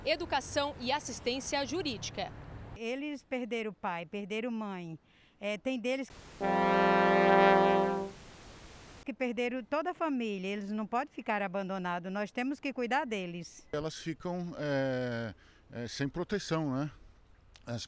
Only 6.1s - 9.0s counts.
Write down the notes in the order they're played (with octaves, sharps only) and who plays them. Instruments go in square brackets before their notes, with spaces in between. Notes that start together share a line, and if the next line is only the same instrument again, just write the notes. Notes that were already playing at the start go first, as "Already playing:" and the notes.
[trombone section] F2 F3 G3